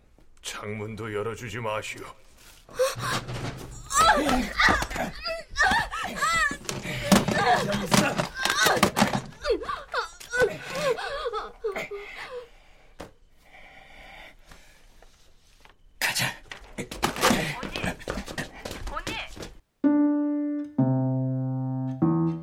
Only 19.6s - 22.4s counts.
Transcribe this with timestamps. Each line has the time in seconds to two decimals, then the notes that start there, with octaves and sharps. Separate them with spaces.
19.84 D4
20.78 C3
22.02 E2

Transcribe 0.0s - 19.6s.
창문도 열어주지 마시오. 가자. 언니, 언니,